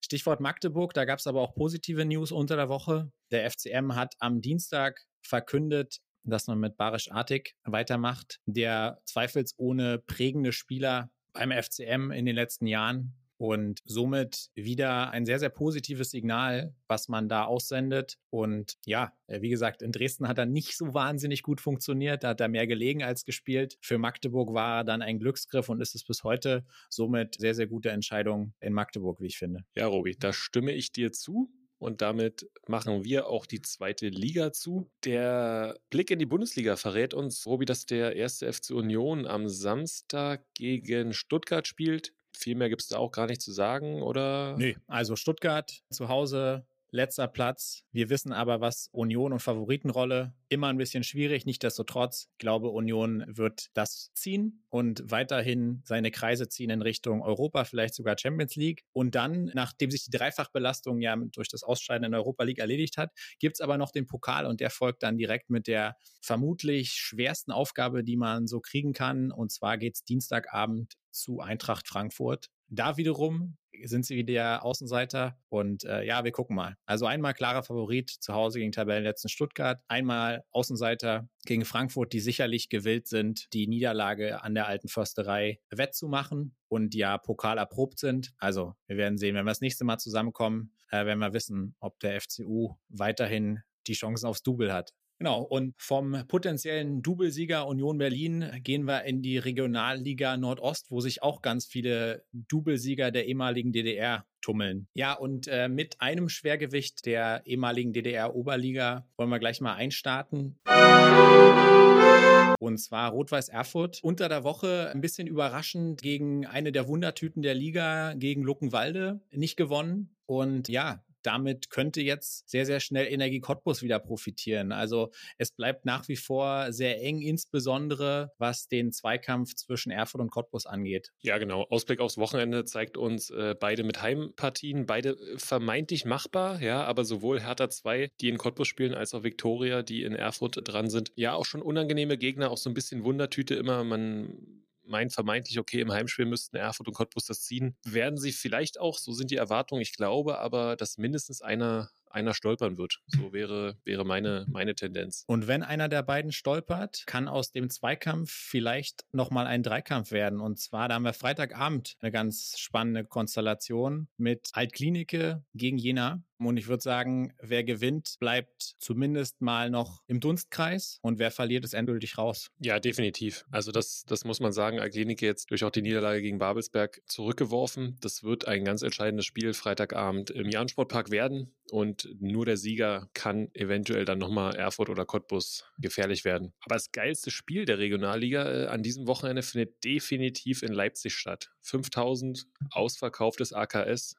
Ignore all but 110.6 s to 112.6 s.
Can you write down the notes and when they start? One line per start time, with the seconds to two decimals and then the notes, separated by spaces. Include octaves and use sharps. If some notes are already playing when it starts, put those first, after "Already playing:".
110.70 D#3 F#3 B3 D#5 F#5
111.13 G4 B4
111.55 F#3 B3 G4 B4
111.98 A4 C5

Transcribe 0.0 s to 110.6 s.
Stichwort Magdeburg, da gab es aber auch positive News unter der Woche. Der FCM hat am Dienstag verkündet, dass man mit Barisch Artig weitermacht, der zweifelsohne prägende Spieler beim FCM in den letzten Jahren und somit wieder ein sehr, sehr positives Signal, was man da aussendet. Und ja, wie gesagt, in Dresden hat er nicht so wahnsinnig gut funktioniert. Da hat er mehr gelegen als gespielt. Für Magdeburg war er dann ein Glücksgriff und ist es bis heute somit sehr, sehr gute Entscheidung in Magdeburg, wie ich finde. Ja, Robi, da stimme ich dir zu. Und damit machen wir auch die zweite Liga zu. Der Blick in die Bundesliga verrät uns, Robi, dass der erste FC Union am Samstag gegen Stuttgart spielt. Viel mehr gibt es da auch gar nicht zu sagen, oder? Nee, also Stuttgart zu Hause letzter Platz. Wir wissen aber, was Union und Favoritenrolle immer ein bisschen schwierig. Nichtsdestotrotz, ich glaube, Union wird das ziehen und weiterhin seine Kreise ziehen in Richtung Europa, vielleicht sogar Champions League. Und dann, nachdem sich die Dreifachbelastung ja durch das Ausscheiden in Europa League erledigt hat, gibt's aber noch den Pokal und der folgt dann direkt mit der vermutlich schwersten Aufgabe, die man so kriegen kann. Und zwar geht's Dienstagabend zu Eintracht Frankfurt. Da wiederum sind sie wieder der Außenseiter. Und äh, ja, wir gucken mal. Also einmal klarer Favorit zu Hause gegen Tabellenletzten Stuttgart, einmal Außenseiter gegen Frankfurt, die sicherlich gewillt sind, die Niederlage an der alten Försterei wettzumachen und ja Pokal erprobt sind. Also wir werden sehen, wenn wir das nächste Mal zusammenkommen, äh, werden wir wissen, ob der FCU weiterhin die Chancen aufs Double hat. Genau, und vom potenziellen Doublesieger Union Berlin gehen wir in die Regionalliga Nordost, wo sich auch ganz viele Doublesieger der ehemaligen DDR tummeln. Ja, und äh, mit einem Schwergewicht der ehemaligen DDR-Oberliga wollen wir gleich mal einstarten.